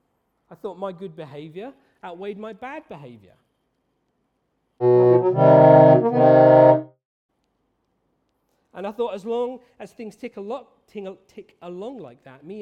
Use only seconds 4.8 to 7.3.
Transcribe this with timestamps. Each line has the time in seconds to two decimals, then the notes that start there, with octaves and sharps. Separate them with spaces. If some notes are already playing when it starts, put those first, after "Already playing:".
Already playing: B2
4.93 F#3
5.06 F3
5.18 F#3
5.31 C3 D#3 G3
5.70 G3
5.80 G3
5.89 F#3
6.00 A#3
6.09 C3 D#3 B3